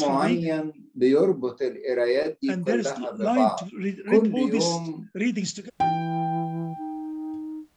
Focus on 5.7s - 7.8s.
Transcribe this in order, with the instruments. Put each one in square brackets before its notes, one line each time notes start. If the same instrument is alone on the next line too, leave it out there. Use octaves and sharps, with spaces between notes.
[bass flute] E3 [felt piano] G5
[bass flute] D#4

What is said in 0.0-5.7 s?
معين بيربط القرايات دي كلها ببعض. كل يوم